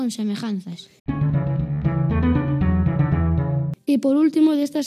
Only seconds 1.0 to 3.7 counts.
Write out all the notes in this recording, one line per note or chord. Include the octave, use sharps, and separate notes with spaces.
D2 C#4
D3
C#3 E3
E3
D2
C#3 E3
E2 A3
B3
C#3 D4
D4
E2 F#3
C#3 E3
D3
E2 E3
C#3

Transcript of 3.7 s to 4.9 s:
Y por último de estas